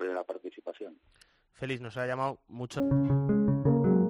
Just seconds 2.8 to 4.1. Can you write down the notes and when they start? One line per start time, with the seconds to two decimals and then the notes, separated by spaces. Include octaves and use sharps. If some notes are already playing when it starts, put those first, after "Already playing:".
Already playing: C#4
2.91 C#3
3.10 C#3
3.29 G#3
3.48 C#3
3.65 C#3 A#3
3.84 F#3 G#3